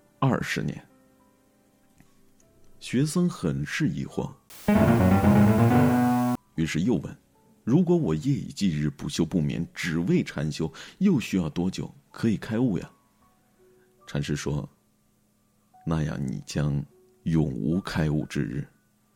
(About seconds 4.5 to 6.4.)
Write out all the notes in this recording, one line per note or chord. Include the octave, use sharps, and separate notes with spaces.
G#3
F2 A2 D3 A3
A#2 A#3
F#2 F#3
G2 G3
F2 G#2 C3 G#3
G#2 G#3
A2 A3
A#2 A#3
G2 B2 D3 B3